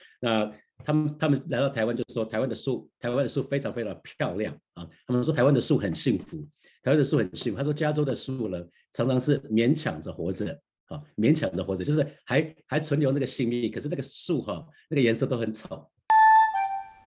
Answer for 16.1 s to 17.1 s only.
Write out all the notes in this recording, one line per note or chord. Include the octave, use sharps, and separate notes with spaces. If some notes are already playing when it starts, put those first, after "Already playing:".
Already playing: A5
G5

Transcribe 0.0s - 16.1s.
那他们他们来到台湾就说，台湾的树，台湾的树非常非常漂亮啊。他们说台湾的树很幸福，台湾的树很幸福。他说加州的树呢，常常是勉强着活着啊，勉强的活着，就是还还存留那个性命，可是那个树哈，那个颜色都很丑。